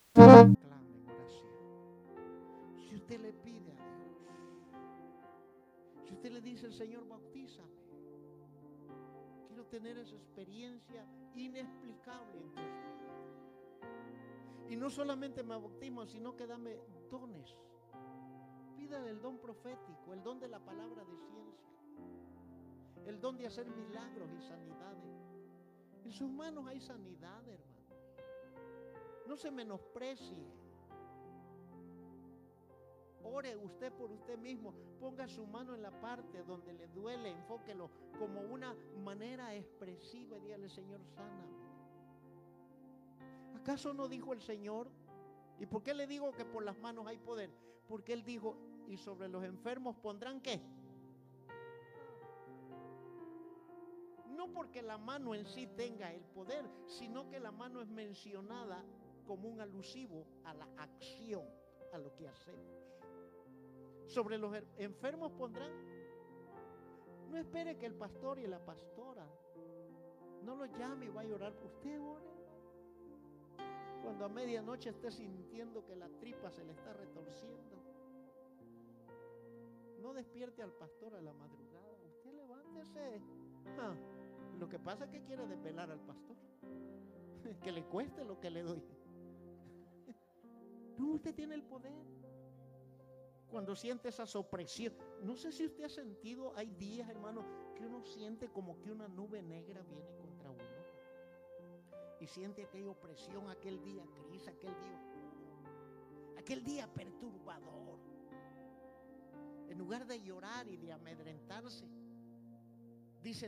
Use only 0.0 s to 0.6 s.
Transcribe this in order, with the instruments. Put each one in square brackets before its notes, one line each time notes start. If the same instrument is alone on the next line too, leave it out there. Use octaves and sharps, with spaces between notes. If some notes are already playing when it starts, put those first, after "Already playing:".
[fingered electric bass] A#2 G3 D4 [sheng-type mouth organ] A#3
[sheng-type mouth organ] C4
A#3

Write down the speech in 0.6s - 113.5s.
clama en oración. Si usted le pide a Dios. Si usted le dice, el Señor, bautízame. Quiero tener esa experiencia inexplicable en Dios. Y no solamente me bautismo, sino que dame dones. Pídale el don profético, el don de la palabra de ciencia, el don de hacer milagros y sanidades. En sus manos hay sanidad, hermano. No se menosprecie. Ore usted por usted mismo. Ponga su mano en la parte donde le duele. Enfóquelo como una manera expresiva. Y dígale, Señor, sana. ¿Acaso no dijo el Señor? ¿Y por qué le digo que por las manos hay poder? Porque Él dijo, y sobre los enfermos pondrán qué? No porque la mano en sí tenga el poder, sino que la mano es mencionada como un alusivo a la acción, a lo que hacemos. Sobre los enfermos pondrán. No espere que el pastor y la pastora no lo llame y vaya a orar por usted, ore. Cuando a medianoche esté sintiendo que la tripa se le está retorciendo. No despierte al pastor a la madrugada. Usted levántese. Ah, lo que pasa es que quiere desvelar al pastor. que le cueste lo que le doy. no, usted tiene el poder. Cuando siente esa opresión. No sé si usted ha sentido, hay días, hermano, que uno siente como que una nube negra viene uno y siente aquella opresión aquel día gris, aquel día, aquel día perturbador. En lugar de llorar y de amedrentarse, dice